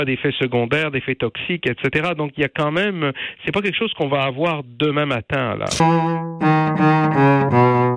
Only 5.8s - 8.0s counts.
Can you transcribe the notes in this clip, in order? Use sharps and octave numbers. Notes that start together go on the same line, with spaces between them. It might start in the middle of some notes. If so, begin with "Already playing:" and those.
Already playing: E3
D#3
D#3
C#3
B2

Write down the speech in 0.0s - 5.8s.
d'effets secondaires, d'effets toxiques, etc. Donc, il y a quand même, c'est pas quelque chose qu'on va avoir demain matin, là.